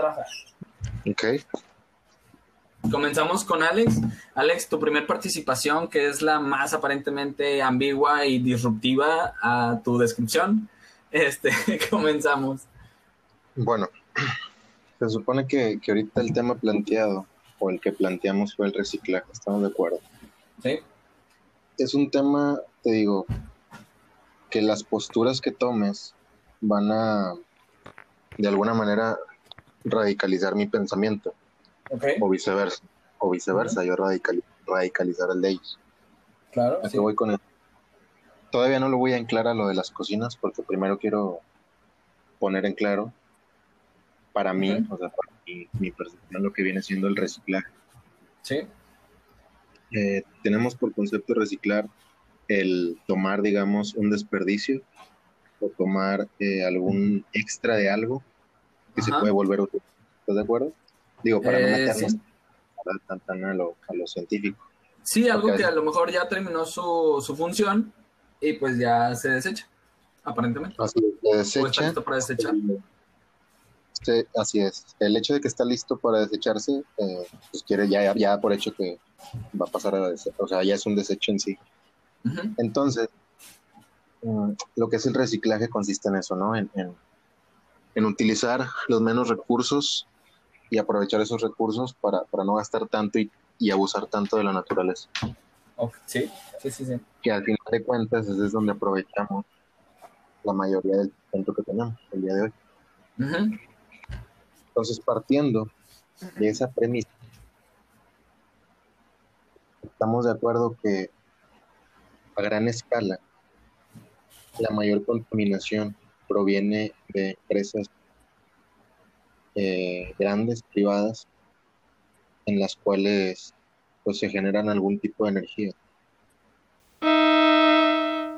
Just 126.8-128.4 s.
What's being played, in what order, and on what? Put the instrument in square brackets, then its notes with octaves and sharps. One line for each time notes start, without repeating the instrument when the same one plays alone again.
[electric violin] D#4 E5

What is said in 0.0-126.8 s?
trabajar. Ok. Comenzamos con Alex. Alex, tu primer participación, que es la más aparentemente ambigua y disruptiva a tu descripción. Este, comenzamos. Bueno, se supone que, que ahorita el tema planteado, o el que planteamos fue el reciclaje, estamos de acuerdo. ¿Sí? es un tema, te digo, que las posturas que tomes van a de alguna manera radicalizar mi pensamiento o viceversa, o viceversa, yo radical- radicalizar el de ellos. claro. ¿A sí. qué voy con eso? Todavía no lo voy a en claro a lo de las cocinas porque primero quiero poner en claro para mí, o sea, para mi, mi percepción, lo que viene siendo el reciclaje. Sí. Eh, tenemos por concepto reciclar el tomar, digamos, un desperdicio o tomar eh, algún extra de algo que se puede volver útil. ¿Estás de acuerdo? Digo, para no Eh, meternos sí. tan, tan, tan a, lo, a lo científico. Sí, algo que a lo mejor ya terminó su, su función y pues ya se desecha, aparentemente. Así es, se O está desecha. listo para desechar. Sí, así es. El hecho de que está listo para desecharse, eh, pues quiere ya, ya por hecho que va a pasar a dese- o sea, ya es un desecho en sí. Entonces, mm, lo que es el reciclaje consiste en eso, ¿no? En, en- en utilizar los menos recursos y aprovechar esos recursos para, para no gastar tanto y, y abusar tanto de la naturaleza. Sí, sí, sí, sí. Que al final de cuentas ese es donde aprovechamos la mayoría del tiempo que tenemos el día de hoy. Entonces, partiendo de esa premisa, estamos de acuerdo que a gran escala la mayor contaminación proviene de empresas eh, grandes, privadas, en las cuales pues se generan algún tipo de energía.